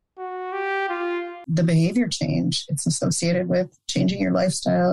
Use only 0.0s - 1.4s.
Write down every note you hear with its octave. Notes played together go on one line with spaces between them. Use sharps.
F#4
G4
F4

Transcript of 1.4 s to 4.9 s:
the behavior change. It's associated with changing your lifestyle.